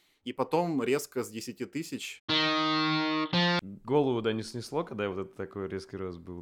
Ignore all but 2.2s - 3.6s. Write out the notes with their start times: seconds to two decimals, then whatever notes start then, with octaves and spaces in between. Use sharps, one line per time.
2.29 D#3
3.33 F3